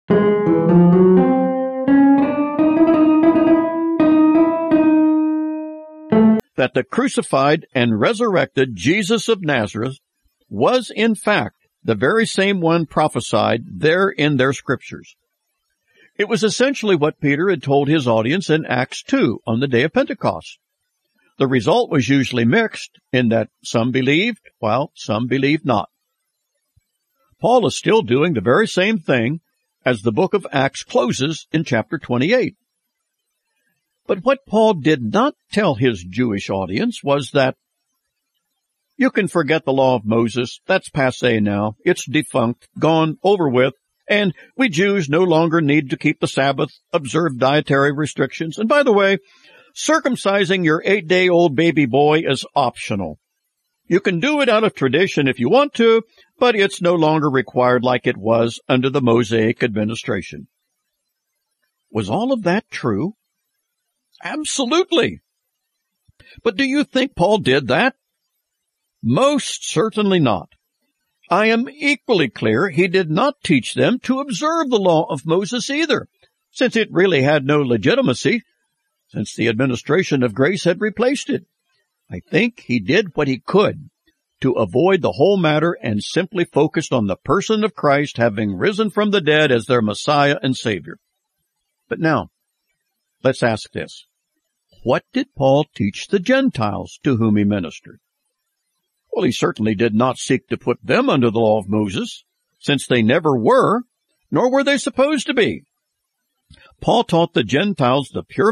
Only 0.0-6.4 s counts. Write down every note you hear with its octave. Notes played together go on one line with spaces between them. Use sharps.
G#3
E3
F3
F#3
C4
C#4
C#4
D4
D#4
E4
E4
D#4
E4
D#4
E4
D#4
E4
D#4
A3